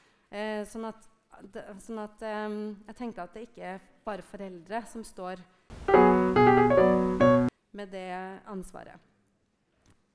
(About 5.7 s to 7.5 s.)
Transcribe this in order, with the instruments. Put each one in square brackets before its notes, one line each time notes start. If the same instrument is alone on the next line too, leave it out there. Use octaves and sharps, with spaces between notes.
[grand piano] G4
F#3 B3 G#4
B2 G#4
G4
G#4
C#5
F#3 B3 D5
B2 C#5